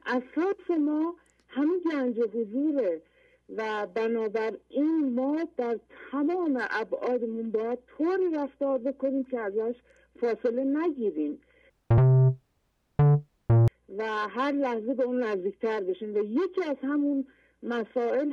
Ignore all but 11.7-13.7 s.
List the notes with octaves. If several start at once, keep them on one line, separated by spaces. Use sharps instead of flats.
A#2
C3
D3
A#2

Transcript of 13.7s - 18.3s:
و هر لحظه به اون نزدیکتر بشیم. و یکی از همون مسائل